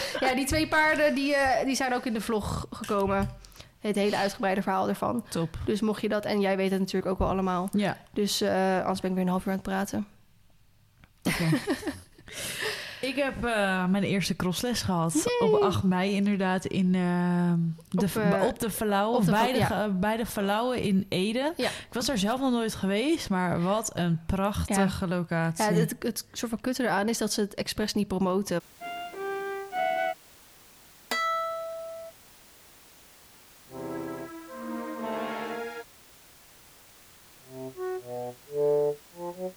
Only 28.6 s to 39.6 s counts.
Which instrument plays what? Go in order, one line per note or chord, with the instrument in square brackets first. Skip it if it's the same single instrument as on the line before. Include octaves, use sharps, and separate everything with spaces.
[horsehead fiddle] F5
G4
E5 F#5
[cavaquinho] E5
[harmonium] E2 C3 [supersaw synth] E4
[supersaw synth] A#3 D#4 [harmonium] C5
[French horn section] D#2 D3 A3 [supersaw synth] A#4 F5 G#5
[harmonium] C3
F#4
B2
D3
F3
F#3